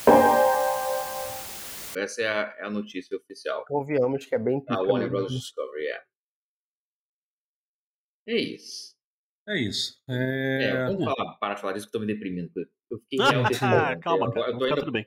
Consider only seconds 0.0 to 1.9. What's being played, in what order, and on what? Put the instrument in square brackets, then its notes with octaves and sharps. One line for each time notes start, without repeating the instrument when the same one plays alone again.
[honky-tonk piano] C5 D5 G5 G#5 A#5